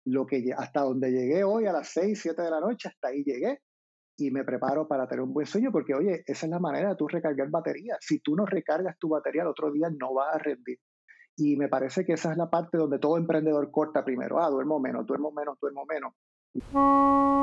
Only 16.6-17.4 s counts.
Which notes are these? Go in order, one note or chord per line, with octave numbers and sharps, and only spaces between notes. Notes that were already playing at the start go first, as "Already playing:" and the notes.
C#4